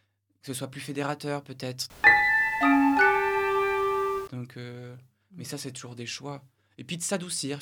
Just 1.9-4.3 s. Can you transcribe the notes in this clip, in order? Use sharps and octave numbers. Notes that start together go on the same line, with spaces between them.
G#5 A5 A6 B6
C#4 F5 D#6 D7
G4 G#5 F#6 C#7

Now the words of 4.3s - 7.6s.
Donc, euh, mais ça, c'est toujours des choix. Et puis de s'adoucir.